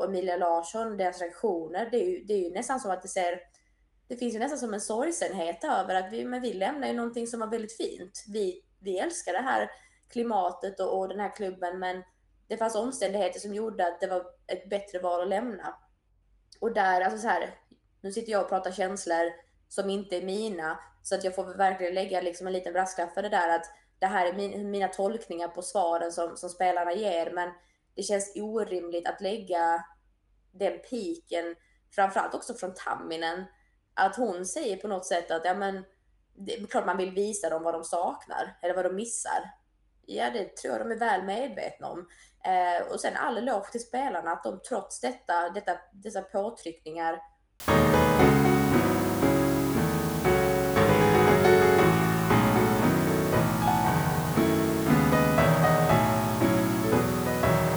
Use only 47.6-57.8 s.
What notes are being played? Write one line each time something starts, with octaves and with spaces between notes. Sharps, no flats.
E1 D#2 D#3 G#3 D#4 A4 C#5
G#4 B4
C#2 C#3 G#3 F#4 A4
F#4
G#1 G#2 F#3 B3 E4
C#2 C#3 F#3 C#4 E4 G#4
E2 D#3 A3 E4
C#2 C#3 F#3 C#4 F#4 A4
A1 G#2 D#3 A4 C#5
G#4 B4
G#4
F#4
F#2 C#3 F#3 G#4
F#4 A4
G#4
A1 A2 E3 F#4
B1 A2 G#3 C#4 G#4
F#4 A4
F#2 D#3 F#3 B3 E4
A4 C#5
B1 A2 E3 B4 D#5
G#5
F#5 A5
F#1 E2 D#3
F#2 D#3 A3 E4
D#2 C#3 G#3 B3
B4 D#5
E1 E2 D#3 C#5 E5
D#5 F#5
B1 A2 F#3 E5 G#5
B1 A2 F#3 C#4 E4
A4
E2 B2 F#3 G#4 B4
B4 D#5
E1 E2 D#3 F#3 C#5 E5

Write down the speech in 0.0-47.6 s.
Emilia Larsson, deras reaktioner, det är ju, det är ju nästan som att det ser det finns ju nästan som en sorgsenhet över att vi, men vi lämnar ju någonting som var väldigt fint. Vi, vi älskar det här klimatet och, och den här klubben, men det fanns omständigheter som gjorde att det var ett bättre val att lämna. Och där, alltså så här, nu sitter jag och pratar känslor som inte är mina, så att jag får verkligen lägga liksom en liten brasklapp för det där att det här är min, mina tolkningar på svaren som, som spelarna ger, men det känns orimligt att lägga den piken, framförallt också från Tamminen, att hon säger på något sätt att ja men det är klart man vill visa dem vad de saknar eller vad de missar. Ja, det tror jag de är väl medvetna om. Eh, och sen all eloge till spelarna att de trots detta, detta, dessa påtryckningar